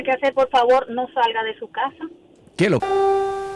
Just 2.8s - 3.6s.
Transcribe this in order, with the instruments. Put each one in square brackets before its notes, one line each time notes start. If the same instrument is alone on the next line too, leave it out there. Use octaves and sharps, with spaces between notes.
[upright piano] G4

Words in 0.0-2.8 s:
que hacer, por favor, no salga de su casa. ¿Qué es lo